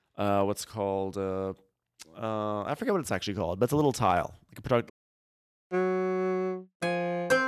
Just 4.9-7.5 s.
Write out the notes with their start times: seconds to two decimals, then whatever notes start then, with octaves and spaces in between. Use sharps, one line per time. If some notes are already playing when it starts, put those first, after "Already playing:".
5.73 F#3
6.82 F3 G#5
7.30 C4 C5